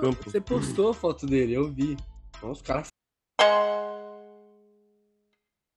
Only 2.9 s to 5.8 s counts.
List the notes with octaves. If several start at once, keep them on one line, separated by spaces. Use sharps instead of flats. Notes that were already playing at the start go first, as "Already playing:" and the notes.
G#3 F#5 C6